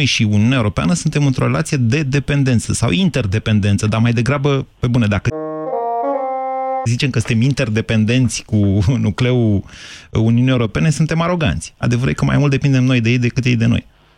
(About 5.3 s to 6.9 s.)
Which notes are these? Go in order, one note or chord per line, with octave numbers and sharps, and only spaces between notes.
D#3
C4
A#3
C#4
C4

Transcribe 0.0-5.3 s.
și Uniunea Europeană suntem într-o relație de dependență sau interdependență, dar mai degrabă, pe bune, dacă